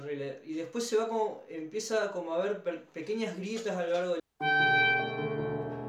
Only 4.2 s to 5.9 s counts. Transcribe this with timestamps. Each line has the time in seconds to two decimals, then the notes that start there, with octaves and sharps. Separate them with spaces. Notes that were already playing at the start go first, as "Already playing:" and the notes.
4.40 D3 G5
4.60 E1
4.79 D2
4.99 A3
5.18 D3
5.39 E1
5.58 A3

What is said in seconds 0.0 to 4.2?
Y después se va como empieza como a ver pequeñas grietas a lo largo de